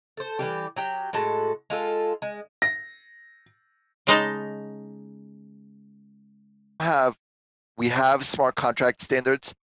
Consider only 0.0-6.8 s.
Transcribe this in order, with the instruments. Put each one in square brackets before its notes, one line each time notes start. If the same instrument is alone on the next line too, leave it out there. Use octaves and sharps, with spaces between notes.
[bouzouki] A4 C5
E3 G3 G4
F#3 G4 G5
A2 G#3 F#4 A4
G#3 F4 A4
G#3
[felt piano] A#6
[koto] C#3 G#3 D#4 A5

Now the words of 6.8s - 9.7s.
have we have smart contract standards